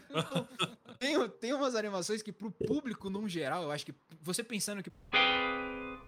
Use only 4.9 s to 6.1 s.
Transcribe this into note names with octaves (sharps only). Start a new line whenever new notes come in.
C4 G#4 B4 D5 F5 G5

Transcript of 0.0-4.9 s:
Então, tem, tem umas animações que pro público, num geral, eu acho que você pensando que,